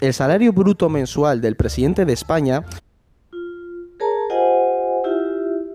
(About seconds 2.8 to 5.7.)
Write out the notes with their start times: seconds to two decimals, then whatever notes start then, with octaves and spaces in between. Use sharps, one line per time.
3.33 F4
4.00 G#4 A#4 C#5 A5 A#5
4.30 F4 G4 C5 D#5 F#5 G#5
5.04 E4 F4 G4 E5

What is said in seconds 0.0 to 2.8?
El salario bruto mensual del presidente de España